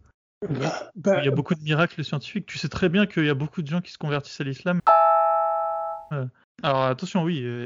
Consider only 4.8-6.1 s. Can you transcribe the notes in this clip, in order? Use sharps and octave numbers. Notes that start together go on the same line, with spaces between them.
E5 G#5 A5 E6